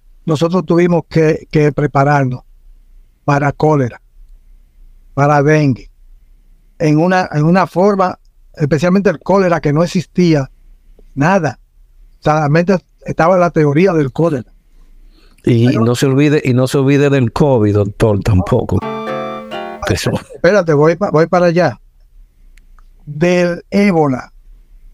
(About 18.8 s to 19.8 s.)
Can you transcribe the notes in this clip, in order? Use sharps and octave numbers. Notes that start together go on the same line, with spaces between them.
C#3 A3 G4 A4 E5 A5 D6
C#3 E4 F#4 C5 A6
F#3 F4 G4 D#5 F7 F#7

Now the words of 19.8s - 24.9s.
que eso. Espérate, voy, voy para allá. Del ébola.